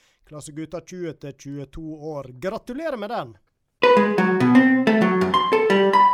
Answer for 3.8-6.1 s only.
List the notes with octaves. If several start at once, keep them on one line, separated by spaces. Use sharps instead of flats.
B4
G#3
F#3
B2
C4
A3
F#3
F#2
C6
A4
G3
B5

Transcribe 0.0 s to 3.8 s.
klasse gutta 20 til 22 år. Gratulerer med den!